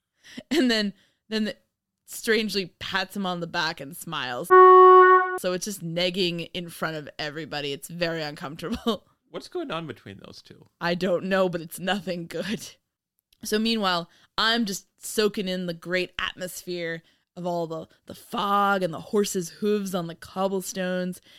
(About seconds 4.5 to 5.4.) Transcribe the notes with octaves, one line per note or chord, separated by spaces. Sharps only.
F#4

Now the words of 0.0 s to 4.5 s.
and then, then the, strangely pats him on the back and smiles.